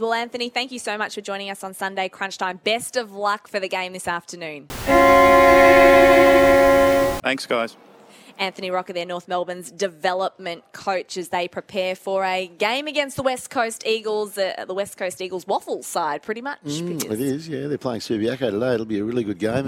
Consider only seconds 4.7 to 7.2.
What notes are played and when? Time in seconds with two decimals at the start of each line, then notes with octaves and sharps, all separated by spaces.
4.88 C#4 F4 F#4